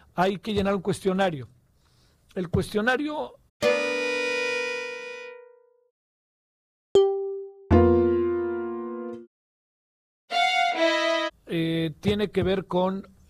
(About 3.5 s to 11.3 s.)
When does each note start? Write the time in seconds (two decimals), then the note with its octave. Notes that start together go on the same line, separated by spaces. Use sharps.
3.63 B3 D4 A#4 B4
6.95 G4
7.71 F2 A#3 B3 F4
10.32 F5 F#5
10.76 E4 D#5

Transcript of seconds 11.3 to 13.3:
eh, tiene que ver con